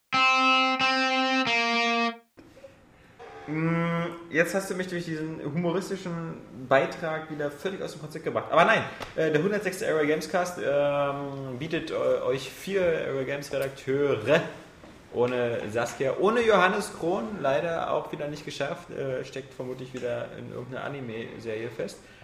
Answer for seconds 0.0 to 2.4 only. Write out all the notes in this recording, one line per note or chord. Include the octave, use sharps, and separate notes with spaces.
C4
C4
A#3